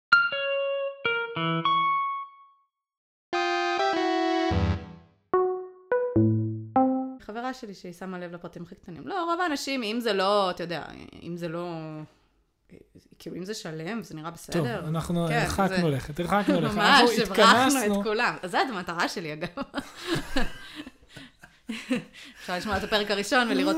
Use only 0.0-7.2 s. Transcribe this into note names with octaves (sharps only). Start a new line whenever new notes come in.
F6
C#5
A#4
E3
C#6
F4 G5 D#6
G4 E5 G5
E4 F#4
E2 G2
F#4
B4
A2
C4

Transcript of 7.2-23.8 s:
חברה שלי, שהיא שמה לב לפרטים הכי קטנים. לא, רוב האנשים, אם זה לא, אתה יודע, אם זה לא... כאילו, אם זה שלם, וזה נראה טוב, בסדר. אנחנו כן, הרחקנו זה- לכת, הרחקנו לכת. ממש, אנחנו הברחנו. את כולם. אז זו המטרה שלי, אגב. אפשר לשמוע את הפרק הראשון ולראות